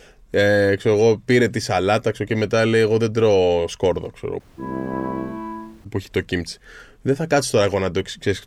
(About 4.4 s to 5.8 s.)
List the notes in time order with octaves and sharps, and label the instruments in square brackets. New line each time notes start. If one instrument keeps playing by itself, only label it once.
[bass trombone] C2 [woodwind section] A3 E4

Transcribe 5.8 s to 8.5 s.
που έχει το κίμτσι. Δεν θα κάτσεις τώρα εγώ να το εξηγήσω.